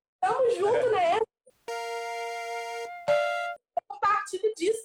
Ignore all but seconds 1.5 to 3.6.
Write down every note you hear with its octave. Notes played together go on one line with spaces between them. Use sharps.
A#4 F5
D5 E5 F5